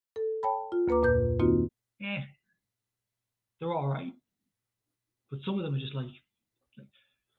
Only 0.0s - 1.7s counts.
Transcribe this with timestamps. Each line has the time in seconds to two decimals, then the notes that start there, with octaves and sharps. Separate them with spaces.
0.16 A4
0.43 C#5 G5 A5 B5
0.72 F4
0.88 D2 A#3 B4 A#5 D6
1.03 F2 A#2 B4 G6
1.39 D#3 A#3 C4 D#4 F4 F#4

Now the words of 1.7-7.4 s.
Eh, they're all right. But some of them are just like, like